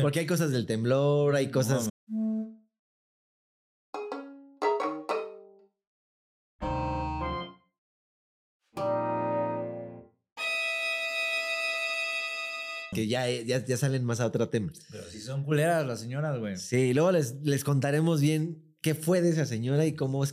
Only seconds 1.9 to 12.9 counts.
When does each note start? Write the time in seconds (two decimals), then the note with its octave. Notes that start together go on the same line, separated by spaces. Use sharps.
2.09 A3
3.94 G#4
4.12 C#4
4.62 G#4 E5 A#5
4.80 D#3 B3 C#5
5.09 G3 A4 D#5
6.62 D2 G2 C3 D#3 C5
7.21 F#2 F3 C6
8.77 F2 A#2 G3 D#4 D5
10.38 E5 D#6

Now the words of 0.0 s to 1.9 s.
Porque hay cosas del temblor, hay cosas No.